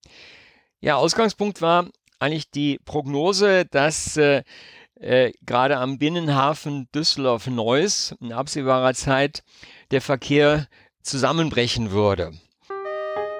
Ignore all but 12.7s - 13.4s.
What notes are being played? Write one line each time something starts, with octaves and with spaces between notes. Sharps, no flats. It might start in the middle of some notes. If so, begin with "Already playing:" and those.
Already playing: G4
D#5
G#4